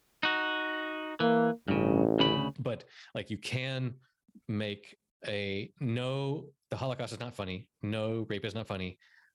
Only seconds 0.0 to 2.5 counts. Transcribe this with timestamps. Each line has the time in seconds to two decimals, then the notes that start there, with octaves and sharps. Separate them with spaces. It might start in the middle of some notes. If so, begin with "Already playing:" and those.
0.23 D#4 F#4
1.20 E3 A#3
1.68 A1 G2 C#3
2.19 D2 C#3 B5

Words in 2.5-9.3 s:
But like you can make a no the holocaust is not funny no rape is not funny